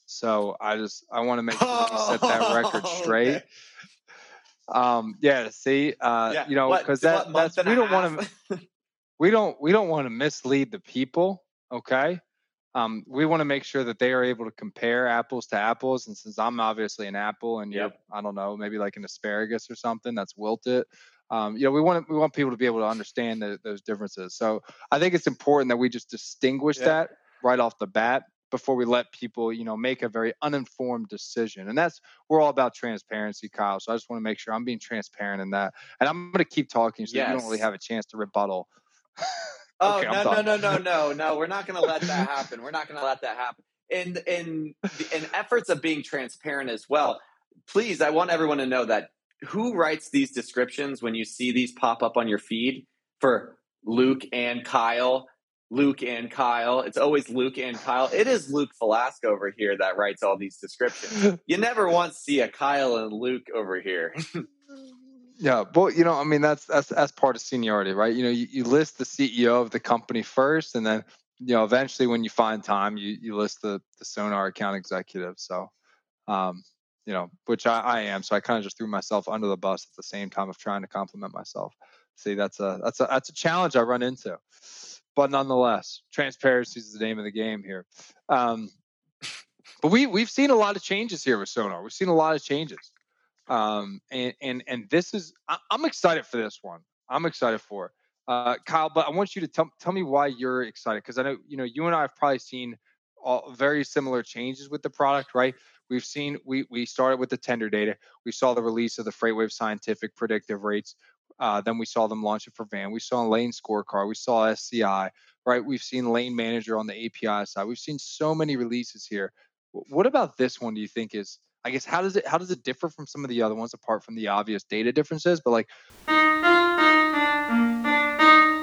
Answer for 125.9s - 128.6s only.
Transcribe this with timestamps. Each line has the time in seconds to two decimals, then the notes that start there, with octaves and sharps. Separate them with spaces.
126.08 D#4
126.43 F4
126.78 D#4
127.13 D4
127.49 A#3
127.84 D4
128.19 D#4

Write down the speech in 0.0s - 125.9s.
So I just I want to make sure we set that record straight. Um, yeah. See, uh, yeah. you know, because that that's we don't want to we don't we don't want to mislead the people. Okay. Um, we want to make sure that they are able to compare apples to apples. And since I'm obviously an apple and yep. you're, I don't know, maybe like an asparagus or something that's wilted, um, you know, we want we want people to be able to understand the, those differences. So I think it's important that we just distinguish that right off the bat before we let people, you know, make a very uninformed decision. And that's we're all about transparency, Kyle. So I just want to make sure I'm being transparent in that. And I'm going to keep talking so yes. you don't really have a chance to rebuttal. oh okay, no, no, no, no, no, no! We're not going to let that happen. We're not going to let that happen. In in in efforts of being transparent as well, please, I want everyone to know that who writes these descriptions when you see these pop up on your feed for Luke and Kyle? Luke and Kyle. It's always Luke and Kyle. It is Luke Falasca over here that writes all these descriptions. You never once see a Kyle and Luke over here. yeah, well, you know, I mean, that's that's that's part of seniority, right? You know, you, you list the CEO of the company first, and then you know, eventually, when you find time, you you list the the Sonar account executive. So, um, you know, which I, I am. So I kind of just threw myself under the bus at the same time of trying to compliment myself. See, that's a that's a that's a challenge I run into, but nonetheless, transparency is the name of the game here. Um, but we we've seen a lot of changes here with Sonar. We've seen a lot of changes, um, and and and this is I, am excited for this one. I'm excited for it. Uh, Kyle, but I want you to tell tell me why you're excited because I know you know you and I have probably seen all very similar changes with the product, right? We've seen we we started with the tender data. We saw the release of the FreightWave scientific predictive rates. Uh, then we saw them launch it for van. We saw lane scorecard. We saw SCI. Right. We've seen lane manager on the API side. We've seen so many releases here. What about this one? Do you think is? I guess how does it how does it differ from some of the other ones apart from the obvious data differences? But like,